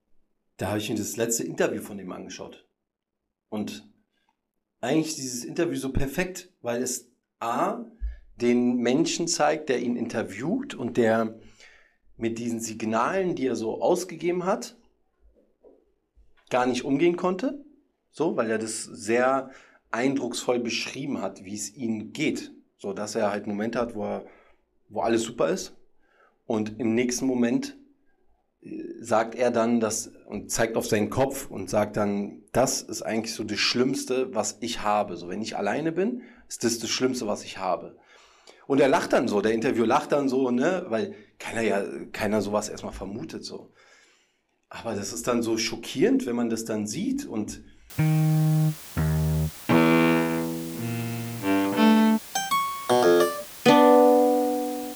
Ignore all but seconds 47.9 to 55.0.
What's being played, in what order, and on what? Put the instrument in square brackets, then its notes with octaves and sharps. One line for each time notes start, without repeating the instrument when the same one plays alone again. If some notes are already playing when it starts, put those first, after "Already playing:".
[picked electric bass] D#3
D#2
[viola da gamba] E2
A#2
G2
A3
[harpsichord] G5
C#6
B2
F2
D5
[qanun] B3 D4